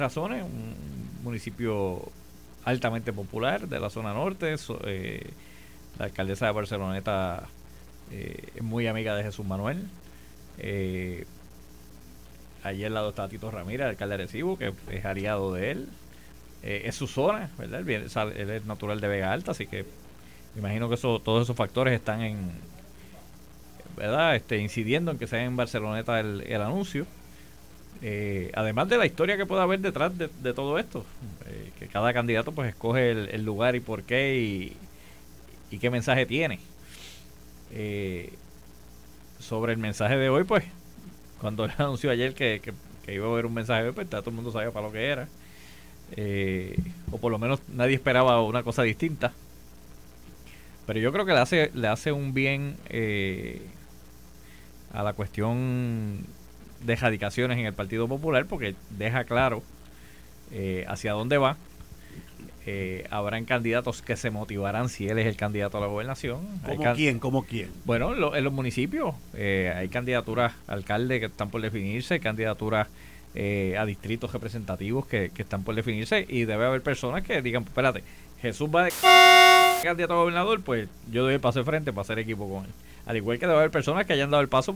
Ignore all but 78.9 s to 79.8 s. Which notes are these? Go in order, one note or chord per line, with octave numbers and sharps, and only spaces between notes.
F#4 F5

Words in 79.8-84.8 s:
candidato a gobernador, pues yo doy el paso de frente para hacer equipo con él. Al igual que debe haber personas que hayan dado el paso